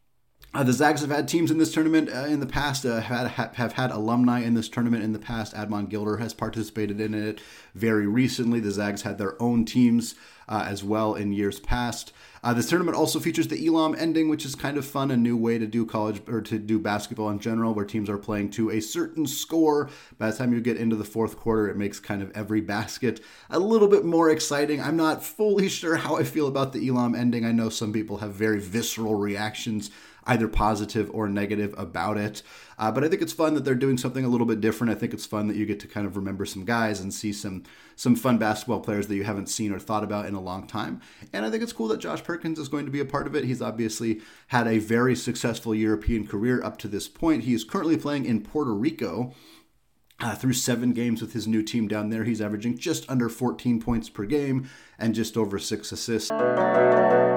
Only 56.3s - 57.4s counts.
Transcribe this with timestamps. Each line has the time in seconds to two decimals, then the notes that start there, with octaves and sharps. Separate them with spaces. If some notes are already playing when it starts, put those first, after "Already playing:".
Already playing: D3 A3
56.39 B2
56.57 F#3 A3
56.74 B2 E5
56.92 A3
56.97 F#3
57.10 B2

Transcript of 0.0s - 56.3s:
uh, the Zags have had teams in this tournament uh, in the past, uh, had, have had alumni in this tournament in the past. Admon Gilder has participated in it very recently. The Zags had their own teams uh, as well in years past. Uh, this tournament also features the Elam ending, which is kind of fun, a new way to do college or to do basketball in general, where teams are playing to a certain score. By the time you get into the fourth quarter, it makes kind of every basket a little bit more exciting. I'm not fully sure how I feel about the Elam ending. I know some people have very visceral reactions either positive or negative about it. Uh, but I think it's fun that they're doing something a little bit different. I think it's fun that you get to kind of remember some guys and see some some fun basketball players that you haven't seen or thought about in a long time. And I think it's cool that Josh Perkins is going to be a part of it. He's obviously had a very successful European career up to this point. He is currently playing in Puerto Rico. Uh, through seven games with his new team down there, he's averaging just under 14 points per game and just over six assists.